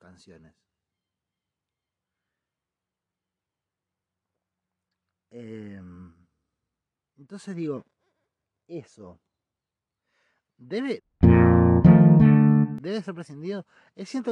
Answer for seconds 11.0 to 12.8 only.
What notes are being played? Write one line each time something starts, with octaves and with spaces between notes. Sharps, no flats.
F2 A#2
D#3 F3 G#3 A3
D3 A3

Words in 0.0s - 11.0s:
canciones. Em, entonces digo, eso. Debe,